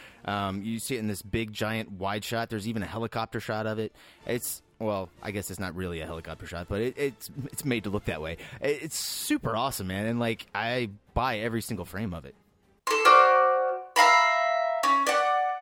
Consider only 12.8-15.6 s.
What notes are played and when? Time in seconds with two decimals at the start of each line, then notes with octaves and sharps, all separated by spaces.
12.87 A4 C6
13.05 F#4 C5 D5 F6
13.96 E5 F5 A#5 B5
14.83 C#4
15.07 D5 F#5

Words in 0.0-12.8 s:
um, you see it in this big giant wide shot. There's even a helicopter shot of it. It's well, I guess it's not really a helicopter shot, but it, it's it's made to look that way. It- It's super awesome, man, and like I buy every single frame of it.